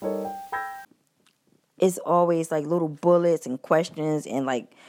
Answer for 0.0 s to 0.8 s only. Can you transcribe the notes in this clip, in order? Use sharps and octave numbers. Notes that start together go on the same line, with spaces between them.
G3 D#4 A4 A#4 C#5
G5
G5 B5 E6 G6 G#6 A#6